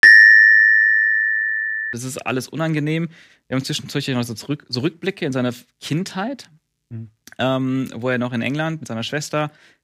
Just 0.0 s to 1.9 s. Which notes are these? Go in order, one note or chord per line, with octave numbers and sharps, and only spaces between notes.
A6 A#6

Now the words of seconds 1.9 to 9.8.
Es ist alles unangenehm. Wir haben zwischendurch noch so, zurück, so Rückblicke in seine Kindheit, Mhm. ähm, wo er noch in England mit seiner Schwester